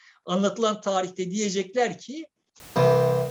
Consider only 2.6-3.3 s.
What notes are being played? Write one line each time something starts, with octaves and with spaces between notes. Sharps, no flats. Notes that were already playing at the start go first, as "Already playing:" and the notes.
C2 C3 E3